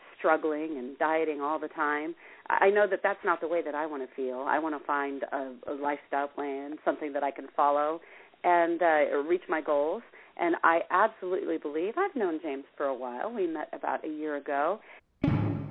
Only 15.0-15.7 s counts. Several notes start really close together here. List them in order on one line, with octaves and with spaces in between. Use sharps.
C#4 D3 G#2 F3